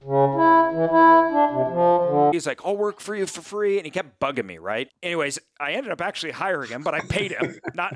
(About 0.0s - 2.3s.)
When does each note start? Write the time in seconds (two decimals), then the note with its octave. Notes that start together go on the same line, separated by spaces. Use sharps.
0.04 C#3
0.35 E4
0.72 E3
0.90 E4
1.31 D4
1.50 C3
1.68 F3
2.05 D3